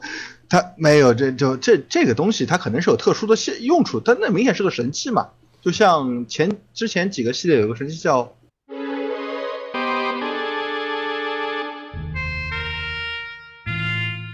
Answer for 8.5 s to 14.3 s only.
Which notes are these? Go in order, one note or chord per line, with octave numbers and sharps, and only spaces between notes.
C#4 G#4 A4 B4
B4 C#5 D#5 C6 D#6
B3 G4 C5 D#5 D6
D4 G#4 A4
F1 D#2
C5
A#4
A2 E3 F4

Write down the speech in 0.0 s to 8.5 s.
他没有这就这这个东西，它可能是有特殊的用用处，但那明显是个神器嘛。就像前之前几个系列有个神器叫